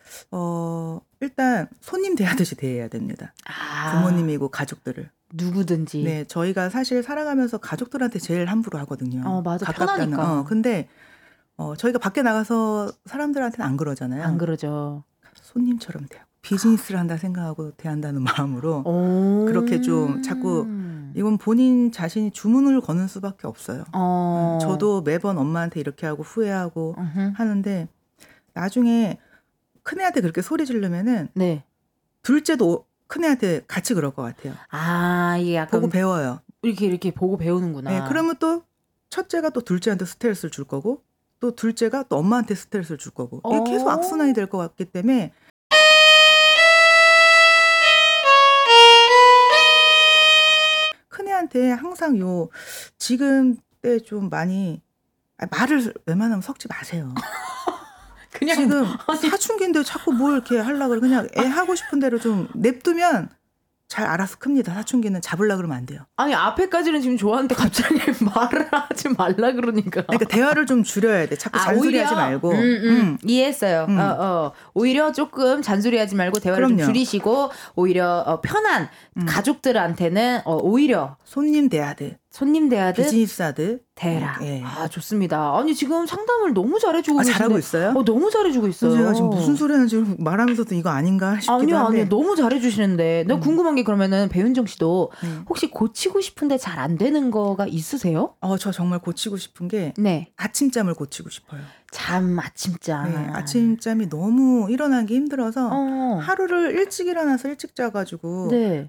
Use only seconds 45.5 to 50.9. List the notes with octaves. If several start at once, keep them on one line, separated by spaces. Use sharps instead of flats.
D#5
E5
D#5
C#5
A#4
B4
D#5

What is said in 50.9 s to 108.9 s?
큰애한테 항상 요 지금 때 좀 많이 아, 말을 웬만하면 섞지 마세요. 그냥 지금 사춘기인데 자꾸 뭘 이렇게 하려고 그래. 그냥 애 하고 싶은 대로 좀 냅두면 잘 알아서 큽니다. 사춘기는 잡으려 그러면 안 돼요. 아니 앞에까지는 지금 좋아하는데 갑자기 말을 하지 말라 그러니까. 그러니까 대화를 좀 줄여야 돼. 자꾸 잔소리하지 말고. 음, 음, 음. 이해했어요. 음. 어, 어. 오히려 조금 잔소리하지 말고 대화를 좀 그럼요. 줄이시고 오히려 어, 편한 음. 가족들한테는 어, 오히려 손님 대하듯 손님 대하듯 비즈니스 하듯 대라. 예. 아 좋습니다. 아니 지금 상담을 너무 잘해주고 아. 잘하고 있어요? 어, 너무 잘해주고 있어요. 제가 지금 무슨 소리 하는지 말하면서도 이거 아닌가 싶기도 아니요, 한데. 아니요. 너무 잘해주시는데. 내가 궁금한 게 그러면은 배윤정 씨도 네. 혹시 고치고 싶은데 잘 안 되는 거가 있으세요? 어, 저 정말 고치고 싶은 게 네. 아침잠을 고치고 싶어요. 잠, 아침잠. 네, 아침잠이 너무 일어나기 힘들어서 어. 하루를 일찍 일어나서 일찍 자가지고 네.